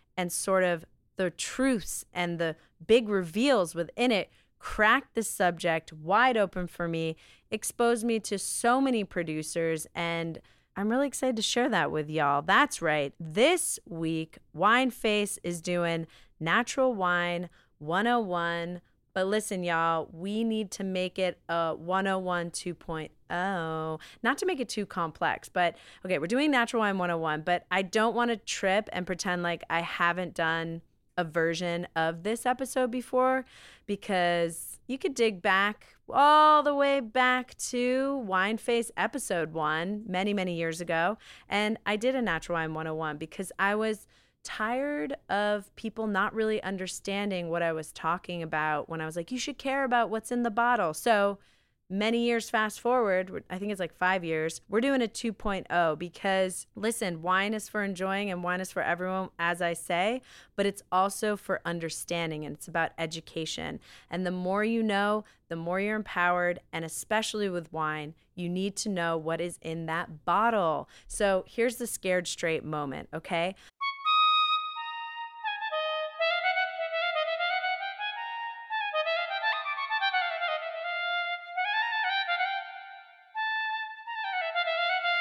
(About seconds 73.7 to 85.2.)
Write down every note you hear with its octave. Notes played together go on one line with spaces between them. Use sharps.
C#6
D#6
A#5
A5
G#5
A5
D#5
E5
F5
F#5
F#5
E5
E5
F5
D#5
E5
F5
F#5
F#5
G5
G#5
A#5
A5
G#5
D#5
E5
F5
G5
A5
D#6
D6
C#6
A5
G5
F#5
F5
E5
F5
D#5
E5
E5
F5
F#5
G#5
A5
A#5
A5
F#5
G5
F5
F#5
G5
A5
A#5
A5
G5
F#5
E5
F5
E5
F5
F#5
F5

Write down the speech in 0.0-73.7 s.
and sort of the truths and the big reveals within it cracked the subject wide open for me, exposed me to so many producers, and I'm really excited to share that with y'all. That's right. This week, Wine Face is doing Natural Wine 101. But listen, y'all, we need to make it a 101 2.0. Not to make it too complex, but okay, we're doing Natural Wine 101, but I don't want to trip and pretend like I haven't done a version of this episode before because you could dig back all the way back to Wine Face episode one many, many years ago. And I did a Natural Wine 101 because I was tired of people not really understanding what I was talking about when I was like, you should care about what's in the bottle. So, many years fast forward, I think it's like five years, we're doing a 2.0 because listen, wine is for enjoying and wine is for everyone, as I say, but it's also for understanding and it's about education. And the more you know, the more you're empowered. And especially with wine, you need to know what is in that bottle. So here's the scared straight moment, okay?